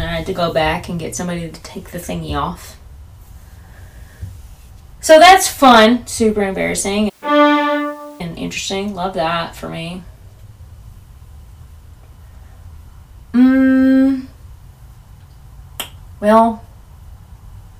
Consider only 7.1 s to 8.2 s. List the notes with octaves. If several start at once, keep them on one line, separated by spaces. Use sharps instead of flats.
D4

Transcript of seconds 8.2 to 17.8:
and interesting. Love that for me. Mm, well,